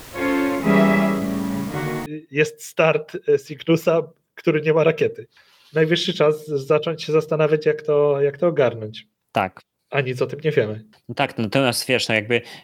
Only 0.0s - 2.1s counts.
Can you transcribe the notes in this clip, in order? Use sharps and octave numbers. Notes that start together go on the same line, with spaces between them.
C#4 F4 A4 C5 C#5
E3 G3 A#3 C#4 G#4 E5
A2 C#3 G3
D3 D#3 A#3 F#4